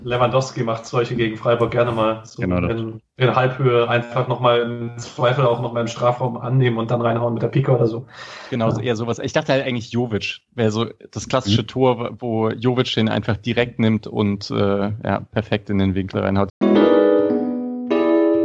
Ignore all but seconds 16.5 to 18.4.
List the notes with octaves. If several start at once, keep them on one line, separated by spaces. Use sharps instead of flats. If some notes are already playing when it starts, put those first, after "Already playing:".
G#3 B3 E4 F#4 C#5
D4 D#4 G#4 A#4 B4 D5
B3
E4 G4 G#4 D5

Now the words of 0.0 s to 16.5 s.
Äh, Lewandowski macht solche gegen Freiburg gerne mal so genau in, in, Halbhöhe einfach nochmal im Zweifel auch nochmal im Strafraum annehmen und dann reinhauen mit der Pike oder so. Genau, ja. eher sowas. Ich dachte halt eigentlich Jovic wäre so das klassische mhm. Tor, wo Jovic den einfach direkt nimmt und äh, ja, perfekt in den Winkel reinhaut.